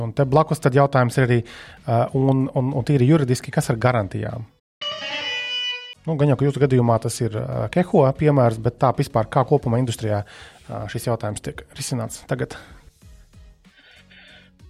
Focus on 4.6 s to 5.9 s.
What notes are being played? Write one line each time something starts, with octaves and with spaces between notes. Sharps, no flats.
D5
D#5
C#4
D4
B4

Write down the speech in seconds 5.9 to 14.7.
Nu, gan jau, ka jūsu gadījumā tas ir Keho piemērs, bet tā vispār kā kopumā industrijā šis jautājums tiek risināts tagad.